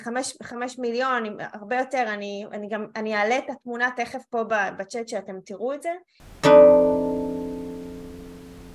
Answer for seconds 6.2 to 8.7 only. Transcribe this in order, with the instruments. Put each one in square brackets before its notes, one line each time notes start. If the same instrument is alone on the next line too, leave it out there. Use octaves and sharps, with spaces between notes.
[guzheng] F2 D4 D#4 B4